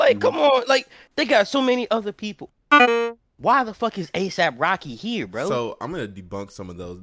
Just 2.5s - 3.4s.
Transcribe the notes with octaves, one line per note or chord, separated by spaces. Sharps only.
D4
B3
A#3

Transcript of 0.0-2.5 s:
Like, come on. Like, they got so many other people.